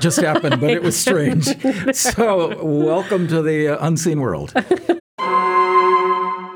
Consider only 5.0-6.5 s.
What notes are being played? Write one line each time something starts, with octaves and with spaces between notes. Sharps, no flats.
F#3 C6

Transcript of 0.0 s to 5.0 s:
just happened, but it was strange. so, welcome to the uh, unseen world.